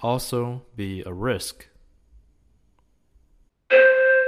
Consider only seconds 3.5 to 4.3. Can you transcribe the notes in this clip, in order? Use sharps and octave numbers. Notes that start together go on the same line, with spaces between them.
C5